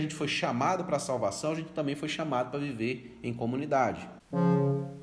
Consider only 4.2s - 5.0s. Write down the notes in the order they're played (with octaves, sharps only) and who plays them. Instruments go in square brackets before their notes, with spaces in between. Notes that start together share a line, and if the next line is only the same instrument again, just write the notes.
[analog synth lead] C#3 [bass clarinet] F3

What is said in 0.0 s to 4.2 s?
gente foi chamado para a salvação, a gente também foi chamado para viver em comunidade,